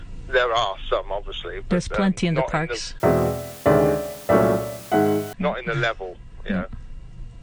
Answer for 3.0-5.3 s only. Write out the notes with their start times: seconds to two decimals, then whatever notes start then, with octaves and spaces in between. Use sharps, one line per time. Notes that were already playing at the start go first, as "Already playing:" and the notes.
3.03 E2 B2 G#3 C4 D5 E5
3.66 D2 C3 D#3 G#3 C#4 D5 E5
4.29 C2 A#2 F#3 A3 C#4 D5 E5
4.92 G#2 D#3 G#3 E5 F#5